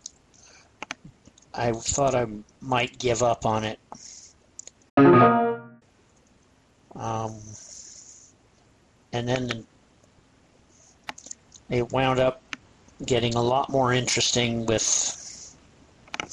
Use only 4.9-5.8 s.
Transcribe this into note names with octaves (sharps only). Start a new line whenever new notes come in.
C#3
F3
B2
A#3